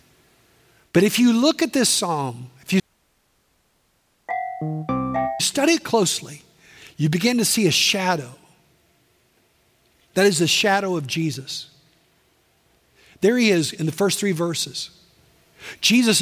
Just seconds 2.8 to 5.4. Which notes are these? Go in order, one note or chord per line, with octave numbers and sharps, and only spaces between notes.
F5 F#5
D#3
C2 C4 D6
E5 G5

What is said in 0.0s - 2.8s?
But if you look at this psalm, if you